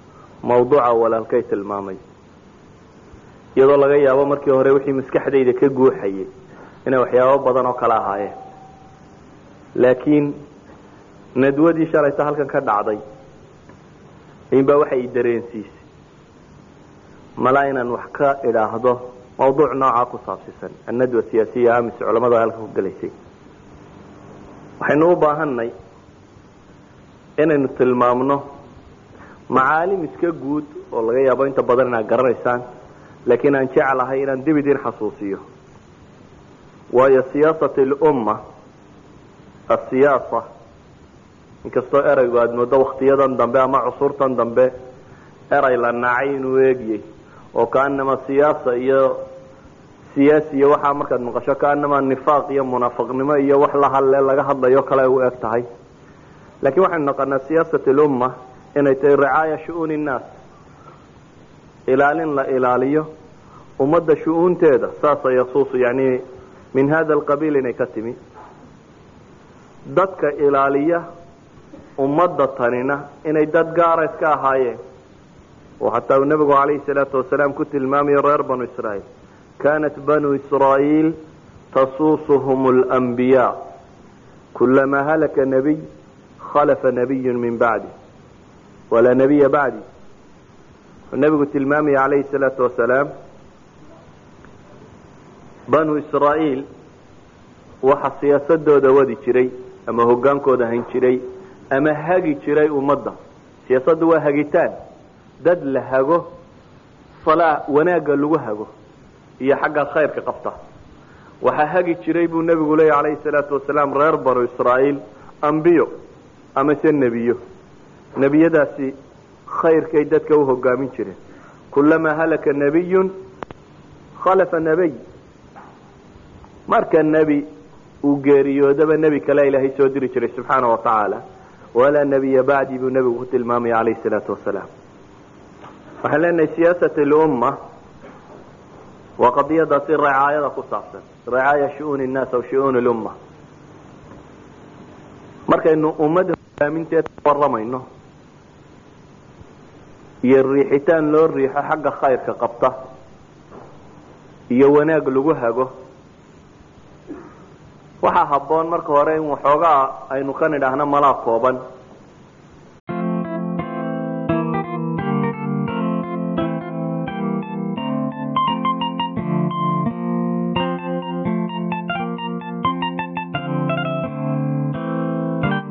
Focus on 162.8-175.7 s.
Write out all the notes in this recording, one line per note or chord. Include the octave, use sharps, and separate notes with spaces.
F3 A3 C4 F4
E4
E3 A3 C4 F4
E3 A#3 E4
G4
F4
D3 G3 A#3 G4
A#4
A4
F3 A3 C4 A#4
F4
E3 A3 C4 E4
F4
E3 G3 A#3 G5
A5
D3 A3 C4 A#5
A5
C6
F3 A3 C4 A#5
C6
A#5
A#5
D3 F3 A3
C6
F3 A#3
F3 C4 A#5
A5
A#5
F3 A3
A#5
A5
F5
F3 A#3 G5
A#5
A5
F3 C4 C6
A#5
A5
A5
D3 F3 C4 F5
E5
F5
E5
D3 A3 C4
E3 A3 C4
D3 G3 A#3 F5
G5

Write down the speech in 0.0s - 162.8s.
mawduuca walaalkay tilmaamay. Iyadoo laga yaabo markii hore wixii maskaxdayda ka guuxayay inay waxyaabo badan oo kale ahaayeen. Laakiin nadwadii shalayta halkan ka dhacday inbaa waxa i dareensiisay malaa inaan wax ka idhaahdo mawduuc noocaa ku saabsisan annadwa siyaasiya amis culamada halkan ku gelaysay waxaynu u baahanay inaynu tilmaamno macaalim iska guud oo laga yaabo inta badan inaad garanaysaan laakiin aan jeclahay inaan dib idin xasuusiyo. Waayo siyaasat lumma asiyaasa inkastoo eraygu aada moodo waktiyadan dambe ama cusurtan dambe eray la nacay inuu eegyay oo kaanama siyaasa iyo siyaasiya waxaa markaad maqasho kaanama nifaaq iyo munaafaqnimo iyo wax la hadle laga hadlayo kale u eg tahay laakiin waxaynu naqanaa siyaasat lumma inay tahay ricaaya shu-uuni innaas ilaalin la ilaaliyo ummadda shu-uunteeda saasa yasuusu yani min hada alqabiil inay ka timi. Dadka ilaaliya ummadda tanina inay dad gaara iska ahaayeen. Oo xataa uu nebigu calayhi salaatu wasalaam ku tilmaamayo reer banu israa'iil kanat banu israa'iil tasuusuhum اlanbiyaa kulamaa halaka nabiy khalafa nabiyu min bacdi walaa nabiya bacdi wuxuu nebigu tilmaamaya calayhi salaatu wasalaam banu israa'iil waxa siyaasadooda wadi jiray ama hogaankooda hayn jiray ama hagi jiray ummadda. Siyaasaddu waa hagitaan. Dad la hago salaa wanaagga lagu hago iyo xagga khayrka qabta. Waxaa hagi jiray buu nebigu leeya calayhi salaatu wasalaam reer banu israa'iil ambiyo amase nebiyo. Nebiyadaasi khayrkay dadka u hogaamin jireen. Kulamaa halaka nebiyun khalafa nebiy marka nebi uu geeriyoodaba nebi kale ilaahay soo diri jiray subxaana wa tacaala. Walaa nebiya bacdi buu nebigu ku tilmaamaya calayhi salaatu wasalaam. Waxaan leenahay siyaasat lumma waa qadiyadaasi ricaayada ku saabsan. Ricaaya shu-uuni innaas aw shu-uuni lumma. Markaynu ummadda hogaaminteed ka waramayno iyo riixitaan loo riixo xagga khayrka qabta. Iyo wanaag lagu hago. Waxaa habboon marka hore in waxoogaa aynu ka nidhaahno malaa kooban.